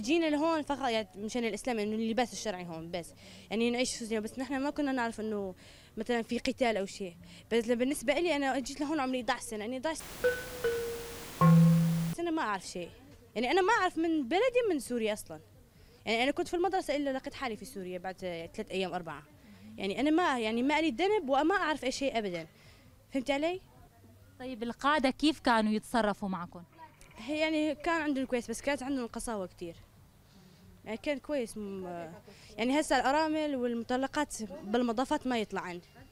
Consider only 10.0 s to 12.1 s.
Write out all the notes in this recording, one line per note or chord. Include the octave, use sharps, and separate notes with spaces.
B4
A#4
E3